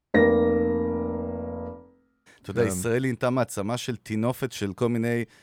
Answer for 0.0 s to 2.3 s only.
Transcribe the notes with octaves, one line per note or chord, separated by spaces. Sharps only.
F1 A#3 A#6